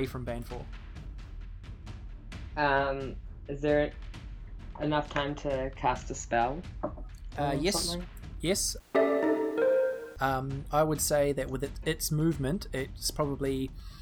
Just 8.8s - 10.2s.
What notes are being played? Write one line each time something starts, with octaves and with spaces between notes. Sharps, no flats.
C#4 G4 A4 D5 E5
D#4 A4
A#4 C5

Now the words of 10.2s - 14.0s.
Um, I would say that with it, its movement, it's probably